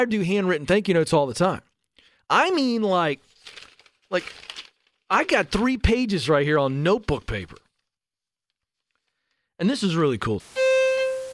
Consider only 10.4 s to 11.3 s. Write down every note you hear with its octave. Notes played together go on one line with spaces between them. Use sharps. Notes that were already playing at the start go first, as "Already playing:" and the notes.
C5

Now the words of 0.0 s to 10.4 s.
I do handwritten thank you notes all the time. I mean, like, like I got three pages right here on notebook paper. And this is really cool